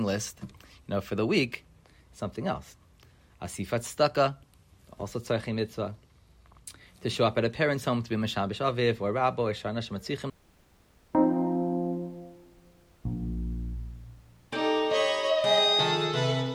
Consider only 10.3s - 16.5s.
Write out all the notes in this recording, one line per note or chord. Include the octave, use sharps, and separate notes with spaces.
F3 C4 D#4
A#1
D#4 G4 A4 D5
C#5 D#5 B5
G3 G#4 D#6
D#3 F3 A4
C3 B4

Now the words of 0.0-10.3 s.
list, you know, for the week, something else. Asifat staka, also tzarchi mitzvah. To show up at a parent's home to be Mashabish Aviv or Rabbo or Shana Shematzichem